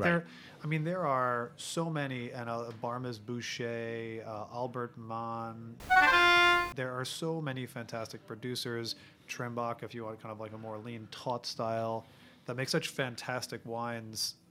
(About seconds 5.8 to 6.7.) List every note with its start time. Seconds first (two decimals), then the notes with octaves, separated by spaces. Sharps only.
5.90 F#5
5.96 F#4
6.01 D4
6.07 C5
6.12 F4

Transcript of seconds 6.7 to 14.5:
There are so many fantastic producers. Trimbach, if you want kind of like a more lean taut style, that make such fantastic wines.